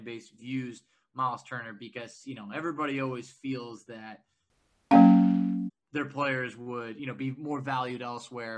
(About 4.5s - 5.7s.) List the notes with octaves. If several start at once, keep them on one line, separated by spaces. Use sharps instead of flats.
F#3 A#3 C#4 F5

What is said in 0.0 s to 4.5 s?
base views Miles Turner because, you know, everybody always feels that